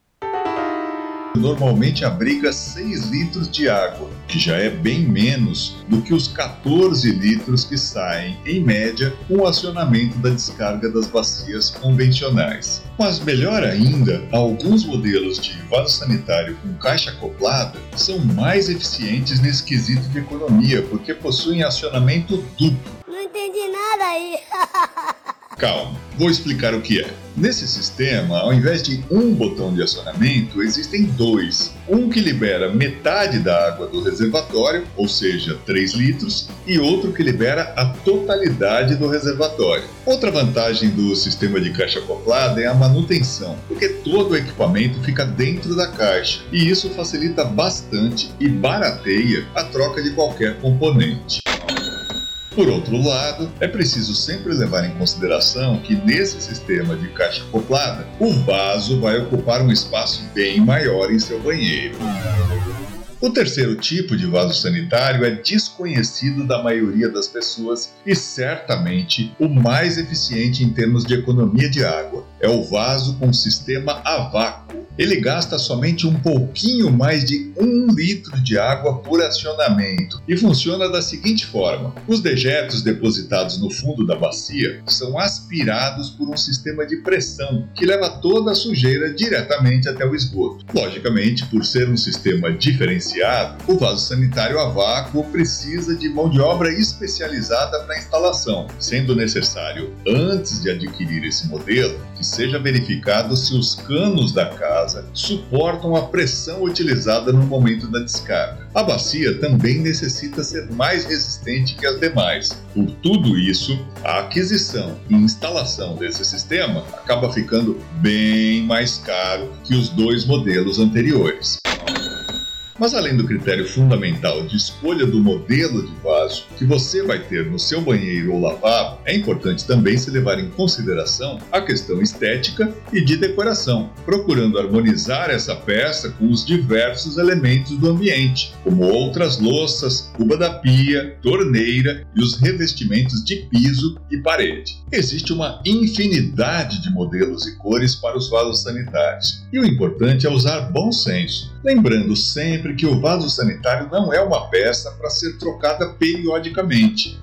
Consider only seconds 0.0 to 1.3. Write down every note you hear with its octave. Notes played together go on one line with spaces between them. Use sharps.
G4 A4
F#4 G#4
E4 F#4
D#4 F4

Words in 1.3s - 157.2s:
normalmente abriga 6 litros de água, que já é bem menos do que os 14 litros que saem, em média, com o acionamento da descarga das bacias convencionais. Mas melhor ainda, alguns modelos de vaso sanitário com caixa acoplada são mais eficientes nesse quesito de economia, porque possuem acionamento duplo não entendi nada aí. Calma, vou explicar o que é. Nesse sistema, ao invés de um botão de acionamento, existem dois. Um que libera metade da água do reservatório, ou seja, 3 litros, e outro que libera a totalidade do reservatório. Outra vantagem do sistema de caixa acoplada é a manutenção, porque todo o equipamento fica dentro da caixa, e isso facilita bastante e barateia a troca de qualquer componente. Por outro lado, é preciso sempre levar em consideração que nesse sistema de caixa acoplada, o vaso vai ocupar um espaço bem maior em seu banheiro. O terceiro tipo de vaso sanitário é desconhecido da maioria das pessoas e certamente o mais eficiente em termos de economia de água. É o vaso com sistema a vácuo ele gasta somente um pouquinho mais de um litro de água por acionamento e funciona da seguinte forma: os dejetos depositados no fundo da bacia são aspirados por um sistema de pressão que leva toda a sujeira diretamente até o esgoto. Logicamente, por ser um sistema diferenciado, o vaso sanitário a vácuo precisa de mão de obra especializada para a instalação, sendo necessário, antes de adquirir esse modelo, que seja verificado se os canos da casa casa suportam a pressão utilizada no momento da descarga. A bacia também necessita ser mais resistente que as demais. Por tudo isso, a aquisição e instalação desse sistema acaba ficando bem mais caro que os dois modelos anteriores. Mas além do critério fundamental de escolha do modelo de vaso que você vai ter no seu banheiro ou lavabo, é importante também se levar em consideração a questão estética e de decoração, procurando harmonizar essa peça com os diversos elementos do ambiente, como outras louças, cuba da pia, torneira e os revestimentos de piso e parede. Existe uma infinidade de modelos e cores para os vasos sanitários, e o importante é usar bom senso, lembrando sempre sempre que o vaso sanitário não é uma peça para ser trocada periodicamente.